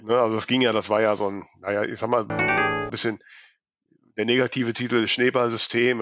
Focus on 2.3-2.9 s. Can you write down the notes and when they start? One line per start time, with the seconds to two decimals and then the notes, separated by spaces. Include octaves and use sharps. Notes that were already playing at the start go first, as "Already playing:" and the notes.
Already playing: A2 E3 A3 D4
2.39 F#4
2.48 G4
2.57 G#4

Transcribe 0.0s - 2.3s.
ne, also das ging ja, das war ja so ein, naja, ich sag mal, ein